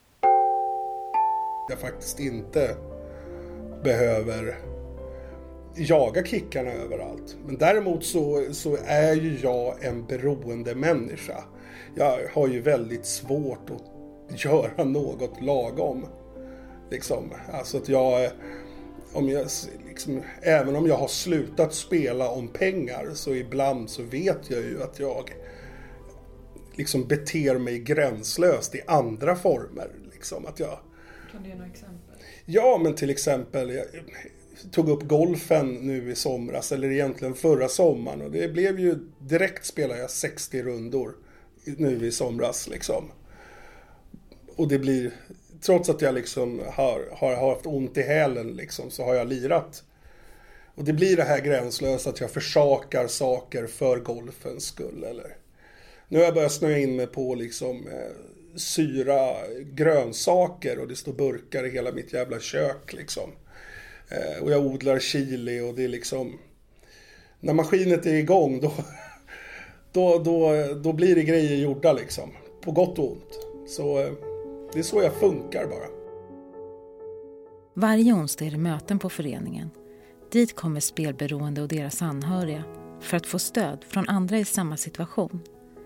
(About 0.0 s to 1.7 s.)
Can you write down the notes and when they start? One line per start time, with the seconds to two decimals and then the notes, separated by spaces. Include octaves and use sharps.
0.23 F#4 A4 C5 G5
1.14 A5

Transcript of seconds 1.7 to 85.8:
jag faktiskt inte behöver jaga kickarna överallt. Men däremot så, så är ju jag en beroende människa. Jag har ju väldigt svårt att göra något lagom. Liksom, alltså att jag, om jag liksom, även om jag har slutat spela om pengar så ibland så vet jag ju att jag liksom beter mig gränslöst i andra former. Liksom, att jag, kan du ge några exempel? Ja, men till exempel jag tog upp golfen nu i somras, eller egentligen förra sommaren. Och det blev ju, direkt spelade jag 60 rundor nu i somras liksom. Och det blir trots att jag liksom har, har, har haft ont i hälen liksom, så har jag lirat. Och det blir det här gränslösa att jag försakar saker för golfens skull. Eller. Nu har jag börjat snöa in mig på liksom eh, syra grönsaker och det står burkar i hela mitt jävla kök liksom. Eh, och jag odlar chili och det är liksom... När maskinet är igång då, då, då, då blir det grejer gjorda liksom. På gott och ont. Så... Eh, det är så jag funkar bara. Varje onsdag är det möten på föreningen. Dit kommer spelberoende och deras anhöriga för att få stöd från andra i samma situation.